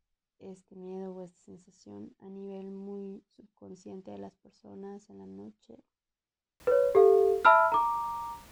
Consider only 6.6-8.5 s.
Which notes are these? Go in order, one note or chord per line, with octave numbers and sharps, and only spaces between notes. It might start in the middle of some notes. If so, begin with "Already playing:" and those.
B4 C#5
G4 A4 F5
E5 A5 B5 E6 F6
A#5 D6